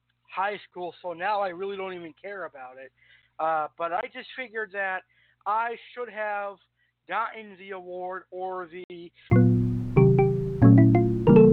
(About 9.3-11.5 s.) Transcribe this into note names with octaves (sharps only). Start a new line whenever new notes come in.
A#2 F#3 B3 F4
C3 D#3 F#3 G4
G4
A#2 F#3 A3 C#4
E4
F4
C#3 E3 G3 A#3 A#4
A4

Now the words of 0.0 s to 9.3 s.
high school, so now I really don't even care about it. Uh, but I just figured that I should have gotten the award or the